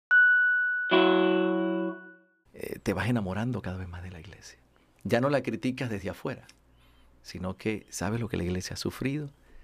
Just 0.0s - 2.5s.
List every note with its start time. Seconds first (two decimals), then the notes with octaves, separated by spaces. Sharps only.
0.11 F#6
0.91 F#3 E4 F#4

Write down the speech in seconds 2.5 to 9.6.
te vas enamorando cada vez más de la iglesia. Ya no la criticas desde afuera, sino que sabes lo que la iglesia ha sufrido,